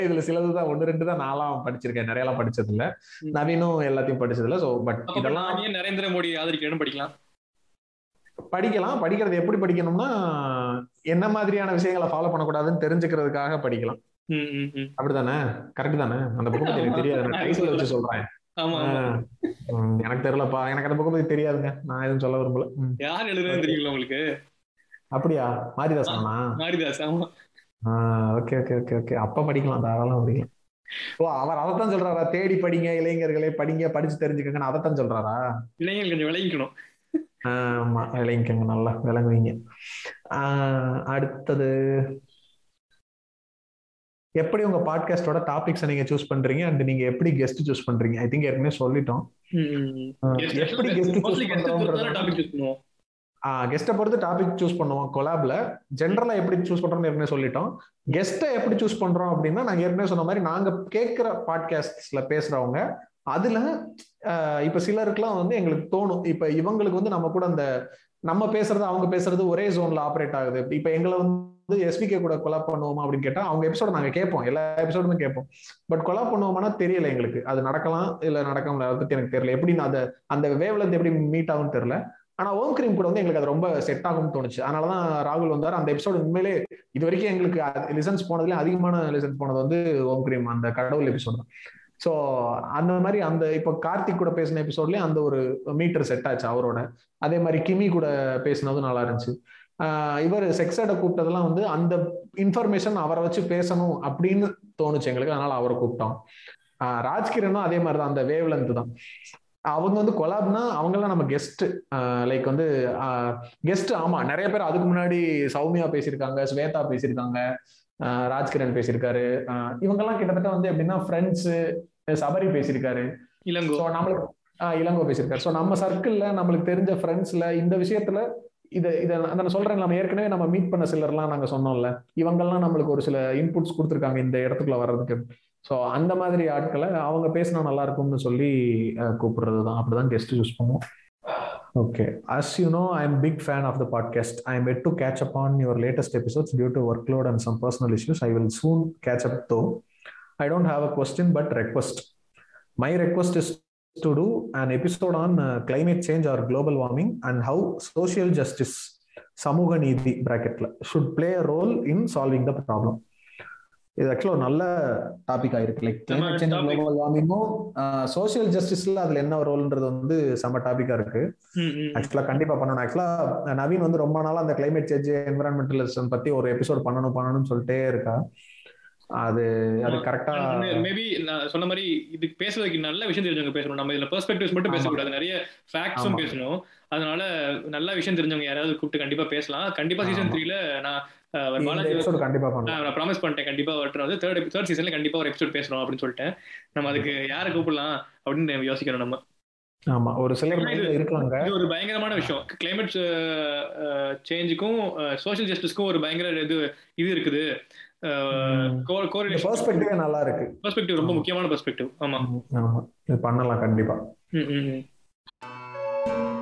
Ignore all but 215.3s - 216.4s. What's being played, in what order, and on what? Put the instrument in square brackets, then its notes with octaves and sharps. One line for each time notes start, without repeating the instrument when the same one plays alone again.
[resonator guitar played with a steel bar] B2 [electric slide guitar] A5
[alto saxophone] C#5
[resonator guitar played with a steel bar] B2 A#4 C5 [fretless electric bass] A#3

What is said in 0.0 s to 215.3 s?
இதுல சிலது தான். ஒன்னு ரெண்டு தான் நாலாம் படிச்சிருக்கேன். நிறைய எல்லாம் படிச்சது இல்ல நவீனும் எல்லாத்தையும் படிச்சது இல்ல சோ பட் இதெல்லாம் நரேந்திர மோடி ஆதரிக்கணும் படிக்கலாம். படிக்கலாம். படிக்கிறது எப்படி படிக்கணும்னா என்ன மாதிரியான விஷயங்களை ஃபாலோ பண்ணக்கூடாதுன்னு தெரிஞ்சுக்கிறதுக்காக படிக்கலாம். அப்படிதானே? கரெக்ட் தானே? அந்த புக் பத்தி எனக்கு தெரியாது. நான் டைட்டில் வச்சு சொல்றேன். எனக்கு தெரியலப்பா. எனக்கு அந்த புக் பத்தி தெரியாதுங்க. நான் எதுவும் சொல்ல விரும்பல. யார் எழுதுறது தெரியல உங்களுக்கு? அப்படியா? மாரிதாஸ் மாரிதாஸ் ஆமா. Okay okay okay okay. அப்ப படிக்கலாம். தாராளம் படிக்கலாம். ஓ அவர் அதைத்தான் சொல்றாரா? தேடி படிங்க இளைஞர்களே படிங்க படிச்சு தெரிஞ்சுக்கங்கன்னு அதைத்தான் சொல்றாரா? இளைஞர்கள் கொஞ்சம் விளங்கிக்கணும். ஆமா. விளங்கிக்கங்க நல்லா விளங்குவீங்க. அடுத்தது எப்படி உங்க பாட்காஸ்டோட டாபிக்ஸ் நீங்க சூஸ் பண்றீங்க? அண்ட் நீங்க எப்படி கெஸ்ட் சூஸ் பண்றீங்க? ஐ திங்க் ஏற்கனவே சொல்லிட்டோம். எப்படி கெஸ்ட் சூஸ் பண்றோம் கெஸ்ட்டை பொறுத்து டாபிக் சூஸ் பண்ணுவோம். கொலாப்ல ஜென்ரலா எப்படி சூஸ் பண்றோம்னு ஏற்கனவே சொல்லிட்டோம். கெஸ்ட்டை எப்படி சூஸ் பண்றோம் அப்படின்னா நாங்க ஏற்கனவே சொன்ன மாதிரி நாங்க கேட்கிற பாட்காஸ்ட்ல பேசுறவங்க அதுல இப்ப சிலருக்குலாம் வந்து எங்களுக்கு தோணும். இப்ப இவங்களுக்கு வந்து நம்ம கூட அந்த நம்ம பேசுறது அவங்க பேசுறது ஒரே ஜோன்ல ஆப்ரேட் ஆகுது. இப்ப எங்களை வந்து எஸ்பிகே கூட கொலா பண்ணுவோமா அப்படின்னு கேட்டா அவங்க எபிசோட நாங்க கேட்போம். எல்லா எபிசோடுமே கேட்போம். பட் கொலா பண்ணுவோம்னா தெரியல எங்களுக்கு. அது நடக்கலாம் இல்ல நடக்கலாம் அதை பத்தி எனக்கு தெரியல. எப்படி நான் அந்த அந்த வேவ்ல எப்படி மீட் ஆகும்னு தெரியல. ஆனா ஓம் கிரீம் கூட வந்து எங்களுக்கு அது ரொம்ப செட் ஆகும்னு தோணுச்சு. அதனாலதான் ராகுல் வந்தார். அந்த எபிசோடு உண்மையிலே இது வரைக்கும் எங்களுக்கு லிசன்ஸ் போனதுல அதிகமான லிசன்ஸ் போனது வந்து ஓம் கிரீம் அந்த கடவுள் எபிசோடு தான். ஸோ அந்த மாதிரி அந்த இப்போ கார்த்திக் கூட பேசின எபிசோட்லயே அந்த ஒரு மீட்டர் செட் ஆச்சு அவரோட. அதே மாதிரி கிமி கூட பேசினதும் நல்லா இருந்துச்சு. இவர் செக்ஸட கூப்பிட்டதெல்லாம் வந்து அந்த இன்ஃபர்மேஷன் அவரை வச்சு பேசணும் அப்படின்னு தோணுச்சு எங்களுக்கு. அதனால அவரை கூப்பிட்டோம். ராஜ்கிரனும் அதே மாதிரி தான் அந்த வேவ் லென்த் தான். அவங்க வந்து கொலாப்னா அவங்கெல்லாம் நம்ம கெஸ்ட் லைக் வந்து கெஸ்ட் ஆமா நிறைய பேர் அதுக்கு முன்னாடி சௌமியா பேசியிருக்காங்க ஸ்வேதா பேசியிருக்காங்க ராஜ்கிரண் பேசியிருக்காரு. இவங்கெல்லாம் கிட்டத்தட்ட வந்து எப்படின்னா ஃப்ரெண்ட்ஸ் சபரி பேசியிருக்காரு. இளங்கோ. நம்மளுக்கு இளங்கோ பேசியிருக்காரு. ஸோ நம்ம சர்க்கிள்ல நம்மளுக்கு தெரிஞ்ச ஃப்ரெண்ட்ஸ்ல இந்த விஷயத்துல இதை இதை நான் சொல்றேன். நம்ம ஏற்கனவே நம்ம மீட் பண்ண சிலர்லாம் நாங்க சொன்னோம்ல. இவங்கெல்லாம் நம்மளுக்கு ஒரு சில இன்புட்ஸ் கொடுத்துருக்காங்க இந்த இடத்துக்குள்ள வர்றதுக்கு. ஸோ அந்த மாதிரி ஆட்களை அவங்க பேசினா நல்லா இருக்கும்னு சொல்லி கூப்பிடுறது தான் அப்படிதான் கெஸ்ட் யூஸ் பண்ணுவோம். Okay as you know I am big fan of the podcast I am yet to catch up on your latest episodes due to work load and some personal issues I will soon catch up though I don't have a question but request my request is to do an episode on uh, climate change or global warming and how social justice சமூக நீதி பிராக்கெட்ல should play a role in solving the problem இது ஆக்சுவலா ஒரு நல்ல topic ஆயிருக்கு. Like climate change global வார்மிங்கும் social ஜஸ்டிஸ்ல அதுல என்ன ரோல்ன்றது வந்து செம்ம டாபிக்கா இருக்கு. ஆக்சுவலா கண்டிப்பா பண்ணணும். ஆக்சுவலா நவீன் வந்து ரொம்ப நாளா அந்த கிளைமேட் சேஞ்ச் என்விரான்மெண்டலிசம் பத்தி ஒரு எபிசோட் பண்ணணும் பண்ணணும்னு சொல்லிட்டே இருக்கா. அது அது கரெக்டா மேபி நான் சொன்ன மாதிரி இது பேசுறதுக்கு நல்ல விஷயம் தெரிஞ்சவங்க பேசணும். நம்ம இதுல பெர்ஸ்பெக்டிவ்ஸ் மட்டும் பேசக்கூடாது. நிறைய ஃபேக்ட்ஸும் பேசணும். அதனால நல்ல விஷயம் தெரிஞ்சவங்க யாராவது கூப்பிட்டு கண்டிப்பா பேசலாம். கண்டிப்பா சீசன் த்ரீல நான் கண்டிப்பா நான் ப்ராமிஸ் பண்ணிட்டேன். கண்டிப்பா வந்து தேர்ட் தேர்ட் சீசன்ல கண்டிப்பா ஒரு எபிசோட் பேசணும் அப்படின்னு சொல்லிட்டேன். நம்ம அதுக்கு யாரை கூப்பிடலாம் அப்படின்னு யோசிக்கணும் நம்ம. ஆமா. ஒரு சிலர் இருக்காங்க இது ஒரு பயங்கரமான விஷயம். கிளைமேட் சேஞ்சுக்கும் சோசியல் ஜஸ்டிஸ்க்கும் ஒரு பயங்கர இது இது இருக்குது. பெர்ஸ்பெக்டிவ் நல்லா இருக்கு பெர்ஸ்பெக்டிவ் ரொம்ப முக்கியமான பெர்ஸ்பெக்டிவ் ஆமா. ஆமா. இது பண்ணலாம் கண்டிப்பா.